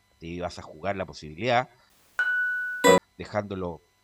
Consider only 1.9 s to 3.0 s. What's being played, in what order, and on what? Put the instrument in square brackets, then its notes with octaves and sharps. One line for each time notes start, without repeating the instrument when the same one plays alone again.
[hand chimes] F#6
[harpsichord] F#2 B4 [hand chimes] C#4 B6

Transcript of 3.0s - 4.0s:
dejándolo